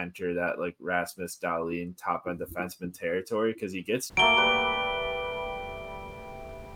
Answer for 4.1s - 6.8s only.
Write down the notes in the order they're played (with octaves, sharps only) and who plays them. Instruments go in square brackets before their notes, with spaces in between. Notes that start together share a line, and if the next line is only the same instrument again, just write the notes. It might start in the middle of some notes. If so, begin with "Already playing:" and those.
[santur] F#3 A3 A#3 [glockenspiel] D7 G7
[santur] G3 B4 D6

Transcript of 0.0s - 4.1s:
enter that like Rasmus Dahlin top end defenseman territory because he gets